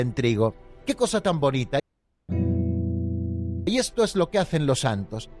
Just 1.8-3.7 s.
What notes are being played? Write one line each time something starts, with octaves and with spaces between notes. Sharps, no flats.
F2 A#2 F#3 G3 B3 E4